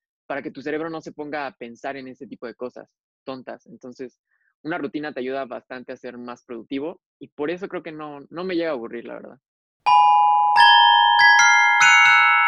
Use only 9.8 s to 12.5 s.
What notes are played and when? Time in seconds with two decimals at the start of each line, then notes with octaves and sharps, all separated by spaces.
9.86 G#5 B5
10.56 A#5 G#6 A6 G7
11.19 G#6 B6
11.39 F6 C7
11.81 E6 F#6 C#7 D#7 F7
12.05 E6 F#6 E7